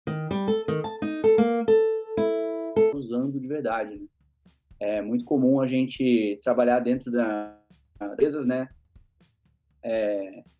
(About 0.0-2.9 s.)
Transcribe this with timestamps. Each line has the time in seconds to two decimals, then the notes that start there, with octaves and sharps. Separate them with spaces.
0.07 D#3
0.31 G3
0.48 A4
0.68 D#3
0.84 A5
1.02 D#4
1.24 A4
1.38 A#3
1.68 A4
2.17 E4
2.76 A4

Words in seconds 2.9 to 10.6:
usando de verdade. Né? É muito comum a gente trabalhar dentro das empresas, né? É,